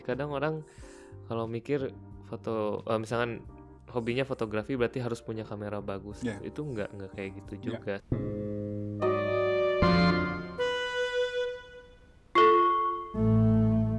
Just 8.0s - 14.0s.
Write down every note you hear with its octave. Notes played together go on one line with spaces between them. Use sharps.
G#2
F#3 D5 D#5
F2 D3 F3 C6
B4
F4 A4 C#6
A1 A3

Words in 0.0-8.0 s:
Kadang orang kalau mikir foto eh, misalkan hobinya fotografi berarti harus punya kamera bagus. Yeah. Itu enggak enggak kayak gitu juga.